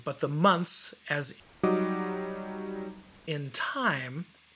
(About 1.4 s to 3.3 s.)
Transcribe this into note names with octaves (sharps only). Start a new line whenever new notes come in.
F#3 G3 D#4 F#4 D#5 D6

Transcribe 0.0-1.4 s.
but the months, as